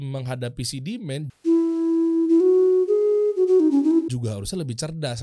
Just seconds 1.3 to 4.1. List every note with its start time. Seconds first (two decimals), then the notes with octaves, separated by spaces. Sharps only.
1.45 E4
2.29 E4
2.40 F#4
2.88 G#4
3.36 F#4
3.48 F#4
3.60 D#4
3.71 C#4
3.84 D#4
3.91 E4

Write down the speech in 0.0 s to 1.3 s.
menghadapi si demand